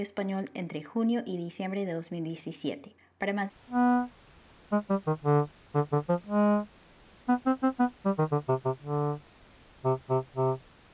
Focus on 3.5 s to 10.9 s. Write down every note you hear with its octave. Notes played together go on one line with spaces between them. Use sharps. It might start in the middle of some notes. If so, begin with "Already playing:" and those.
B3
G#3
G3
D#3
D3
D3
D3
F3
G#3
B3
C4
C4
B3
G3
D#3
D3
C3
C3
D3
C3
C3
C3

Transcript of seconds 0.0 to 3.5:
español entre junio y diciembre de 2017. Para más